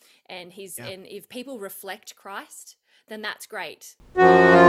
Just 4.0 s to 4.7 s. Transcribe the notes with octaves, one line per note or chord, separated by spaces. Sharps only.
F#2 F3 F#4
F4